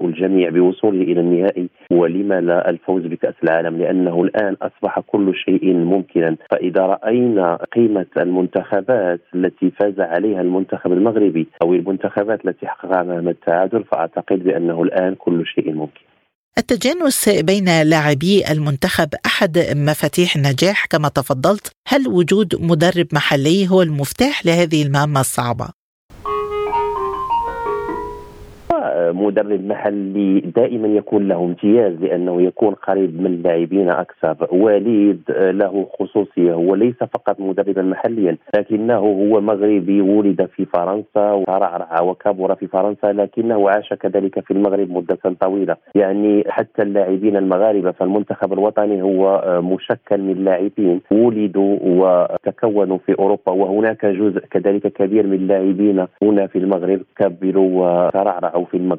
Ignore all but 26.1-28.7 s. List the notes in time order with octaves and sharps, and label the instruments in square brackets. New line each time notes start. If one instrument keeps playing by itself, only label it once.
[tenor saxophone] G#4 [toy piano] C#6
[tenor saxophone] G#4
[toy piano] G#5
[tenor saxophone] G#4 [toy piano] A#5
[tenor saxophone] G4 [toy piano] C6
[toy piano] C6
A#5
[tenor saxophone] A#4
[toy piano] C5
G#4
F4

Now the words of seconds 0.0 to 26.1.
الجميع بوصوله إلى النهائي. ولما لا الفوز بكأس العالم؟ لأنه الآن أصبح كل شيء ممكنا. فإذا رأينا قيمه المنتخبات التي فاز عليها المنتخب المغربي أو المنتخبات التي حققها امام التعادل فأعتقد بأنه الآن كل شيء ممكن. التجانس بين لاعبي المنتخب أحد مفاتيح النجاح كما تفضلت، هل وجود مدرب محلي هو المفتاح لهذه المهمة الصعبة؟